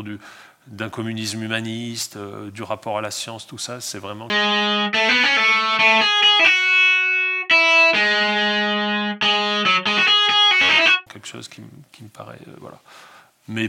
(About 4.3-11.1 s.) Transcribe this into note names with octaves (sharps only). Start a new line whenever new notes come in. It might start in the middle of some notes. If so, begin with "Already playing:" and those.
Already playing: G#3
A3
B3
C#4
A3
A3
G#4
G#4
E4
F#4
E4
G#3
G#3
F#3
G#3
F#4
G#4
G#4
F#4
C#4
D#4
E4
F#4